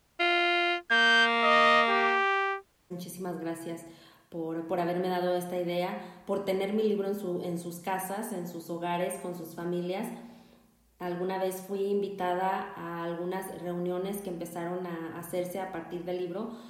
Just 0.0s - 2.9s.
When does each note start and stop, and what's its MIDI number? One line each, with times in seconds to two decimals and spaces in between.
0.20 0.75 65
0.91 2.17 58
0.91 1.25 91
1.44 1.82 75
1.90 2.58 67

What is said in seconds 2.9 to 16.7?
muchísimas gracias por, haberme dado esta idea, por tener mi libro en, su, en sus casas, en sus hogares, con sus familias. Alguna vez fui invitada a algunas reuniones que empezaron a hacerse a partir del libro,